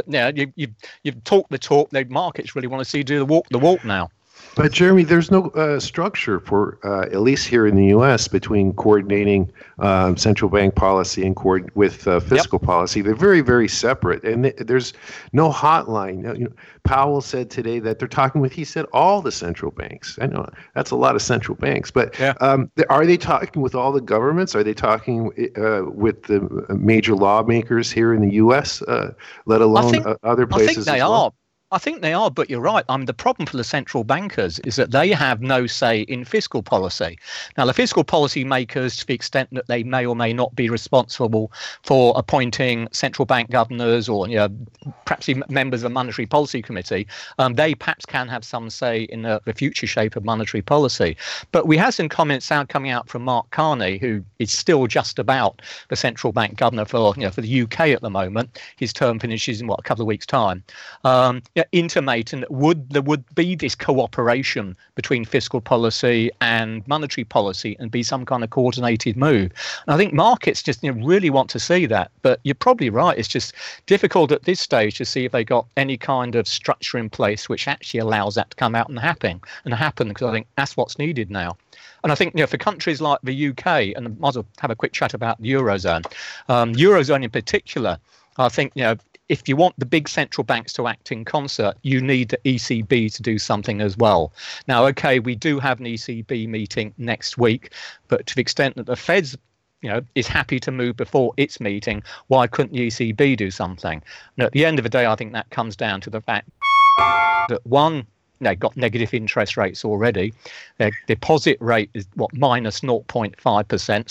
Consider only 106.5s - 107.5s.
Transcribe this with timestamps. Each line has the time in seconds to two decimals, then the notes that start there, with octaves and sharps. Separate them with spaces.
106.63 C#6
106.98 F5 A5 D6